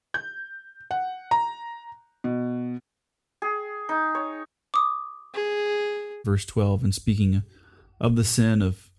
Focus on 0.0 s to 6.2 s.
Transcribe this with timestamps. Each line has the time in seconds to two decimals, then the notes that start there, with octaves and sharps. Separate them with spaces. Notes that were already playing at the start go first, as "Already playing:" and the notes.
0.14 G6
0.91 F#5
1.31 A#5
2.24 B2
3.42 G#4
3.89 D#4
4.15 C#5
4.74 D6 D#6
5.34 G#4